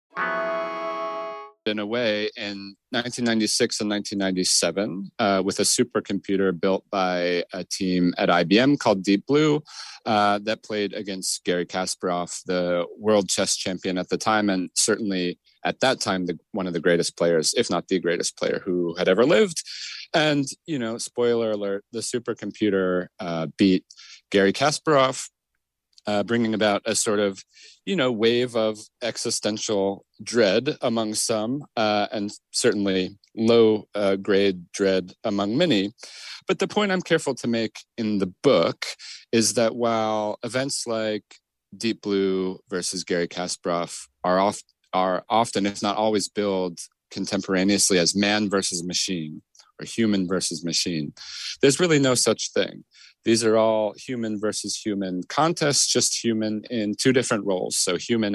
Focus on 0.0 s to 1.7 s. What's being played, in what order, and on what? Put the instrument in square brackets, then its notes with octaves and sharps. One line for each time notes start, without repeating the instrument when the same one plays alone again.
[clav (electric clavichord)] F3 F#3 B3 [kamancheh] E4 E5 [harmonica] G#4 C#6